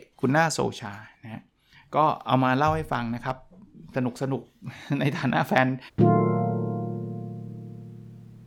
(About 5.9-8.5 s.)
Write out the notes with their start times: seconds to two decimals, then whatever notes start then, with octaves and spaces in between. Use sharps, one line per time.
5.98 A#2 D#3 F#3 A3 F4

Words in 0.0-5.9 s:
กุนนาร์ โซลชานะก็เอามาเล่าให้ฟังนะครับสนุกสนุกในฐานะแฟน